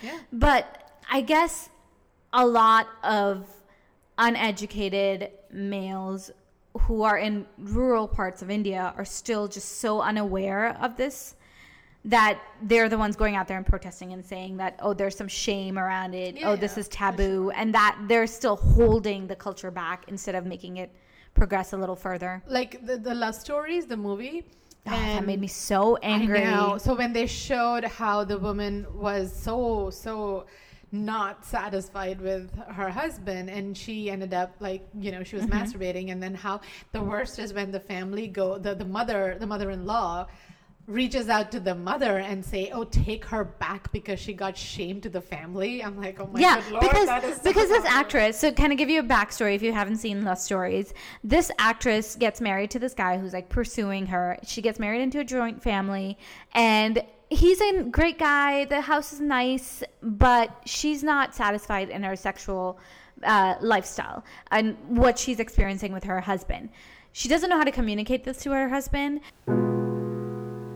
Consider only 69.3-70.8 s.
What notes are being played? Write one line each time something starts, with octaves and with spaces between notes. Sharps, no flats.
B2 G#3 B3 F4